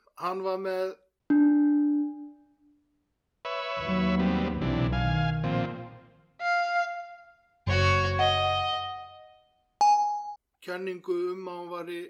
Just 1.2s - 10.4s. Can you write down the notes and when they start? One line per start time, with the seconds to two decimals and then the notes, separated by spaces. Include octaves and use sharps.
1.30 D4
3.45 B4 C#5 E5
3.80 D#2 F#3
4.19 G3 B3 C4
4.61 B1 C3 E3 D4
4.93 D#3 F5 G#5
5.44 A#2 F3 C4
6.42 F5
7.67 F#1 F#4 C#5
8.19 D#5 F#5
9.81 G#5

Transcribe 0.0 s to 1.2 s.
hann var með